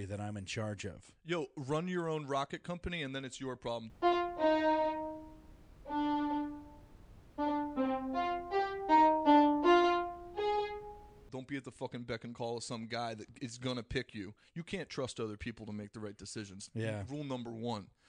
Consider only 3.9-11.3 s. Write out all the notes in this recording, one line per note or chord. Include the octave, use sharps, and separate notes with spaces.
F4
D#4
D4
D4
C4
F4
G4
D#4
D4
F4
G#4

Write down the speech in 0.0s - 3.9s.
that I'm in charge of? Yo, run your own rocket company, and then it's your problem.